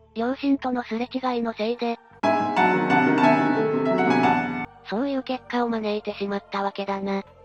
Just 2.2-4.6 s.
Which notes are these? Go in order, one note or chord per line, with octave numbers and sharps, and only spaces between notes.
G#2 E5 G#5
G#2
F#3 F#5 A5
D#3
C3 F#5 A5
D#3
A5
C3 E5 G#5
D#3
A3
C3
F#3 E5
F#5
C3 G#5
E2 F#5 A5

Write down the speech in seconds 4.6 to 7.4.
そういう結果を招いてしまったわけだな。